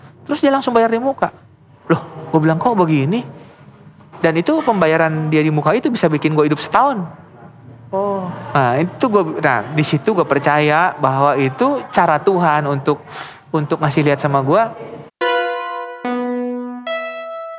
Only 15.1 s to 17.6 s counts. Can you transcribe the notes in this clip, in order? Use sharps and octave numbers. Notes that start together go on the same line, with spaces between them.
F4 B4 B5
B3
E5